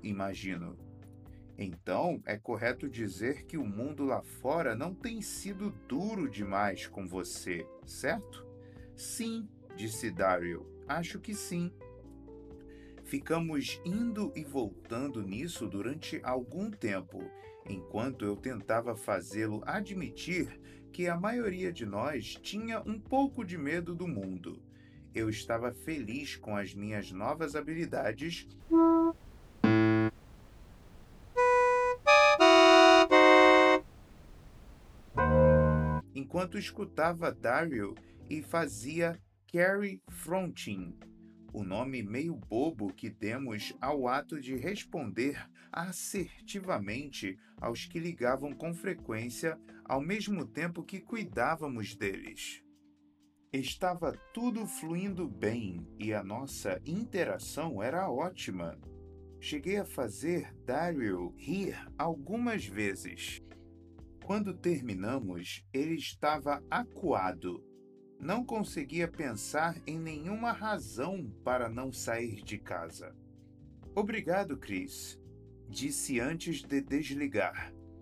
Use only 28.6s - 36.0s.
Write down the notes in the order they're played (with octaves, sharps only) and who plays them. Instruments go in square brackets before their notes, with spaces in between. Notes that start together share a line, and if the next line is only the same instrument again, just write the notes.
[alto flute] E4
[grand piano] A2
[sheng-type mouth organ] B4
D5 G#5 D#6
E4 F#4 F#5 D#6 F6
D#4 F#4 C5 F#5
[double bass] D#2 [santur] B4 C5 F#5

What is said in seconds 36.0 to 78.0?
enquanto escutava Daryl e fazia Carrie Fronting, o nome meio bobo que demos ao ato de responder assertivamente aos que ligavam com frequência, ao mesmo tempo que cuidávamos deles. Estava tudo fluindo bem e a nossa interação era ótima. Cheguei a fazer Daryl rir algumas vezes. Quando terminamos, ele estava acuado não conseguia pensar em nenhuma razão para não sair de casa. Obrigado, Chris, disse antes de desligar.